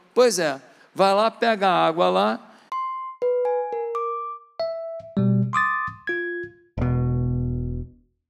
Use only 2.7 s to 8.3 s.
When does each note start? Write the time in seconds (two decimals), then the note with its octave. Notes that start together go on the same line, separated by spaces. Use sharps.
2.72 C6
3.22 B4
3.45 G#5
3.73 A#4
3.95 D6
4.60 E5
5.17 B2 G3
5.53 C6 D6 D#6 A6
6.07 F4 G#6
6.78 E1 B2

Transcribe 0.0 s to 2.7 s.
Pois é, vai lá, pega a água lá